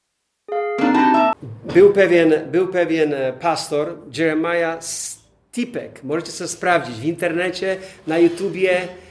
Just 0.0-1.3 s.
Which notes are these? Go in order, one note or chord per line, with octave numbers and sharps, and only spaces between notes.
G#4 F5
A#3 C4 D4 D#4
G3 D#4 F#4 A5
A#3 E5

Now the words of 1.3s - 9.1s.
był pewien, był pewien pastor, Jeremiah tipek. Możecie sobie sprawdzić w internecie, na YouTubie